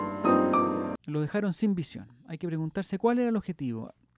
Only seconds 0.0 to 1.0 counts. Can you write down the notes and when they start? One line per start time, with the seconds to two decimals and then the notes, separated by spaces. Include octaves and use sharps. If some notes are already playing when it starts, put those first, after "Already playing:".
Already playing: G2 C6
0.24 G2 F3 C4 D#4 D#6
0.53 D6